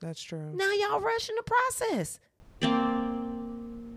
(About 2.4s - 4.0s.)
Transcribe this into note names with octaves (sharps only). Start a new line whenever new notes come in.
A#3 C4 D5